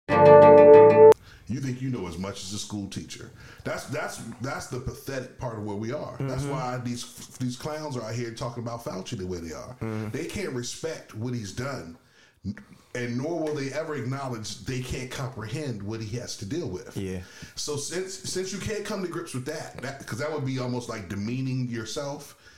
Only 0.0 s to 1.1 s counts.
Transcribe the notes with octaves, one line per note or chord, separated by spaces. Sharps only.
G2 D3 F3 G3 A#3
A#3 D4
G3 A#3
A3
A2 E3 G3
A3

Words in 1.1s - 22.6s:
You think you know as much as the school teacher. That's that's that's the pathetic part of where we are. That's mm-hmm. why these these clowns are out here talking about Fauci the way they are. Mm-hmm. They can't respect what he's done, and nor will they ever acknowledge they can't comprehend what he has to deal with. Yeah. So since since you can't come to grips with that, that because that would be almost like demeaning yourself,